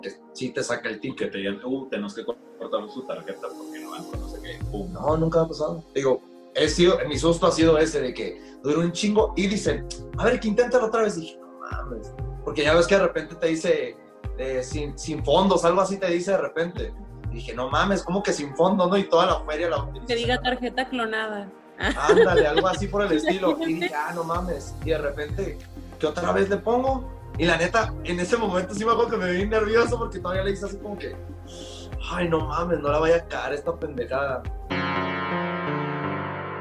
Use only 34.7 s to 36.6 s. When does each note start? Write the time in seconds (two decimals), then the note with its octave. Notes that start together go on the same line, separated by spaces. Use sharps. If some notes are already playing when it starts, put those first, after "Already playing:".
Already playing: F#2 D3 F3
34.96 F#2
35.31 F3
35.67 D3
36.04 G2